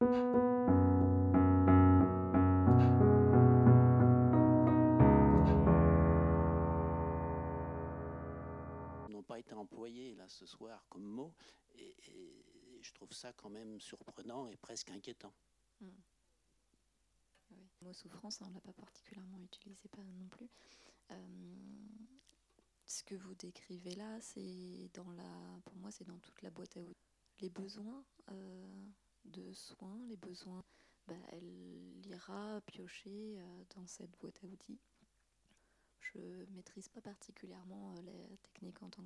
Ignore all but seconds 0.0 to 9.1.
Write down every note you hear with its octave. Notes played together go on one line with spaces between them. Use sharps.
B3
B3
F#2
F#2
F#2
F#2
F#2
F#2
B2
G#3
B2
B2
B2
D#4
D#4
C#2
E2
E2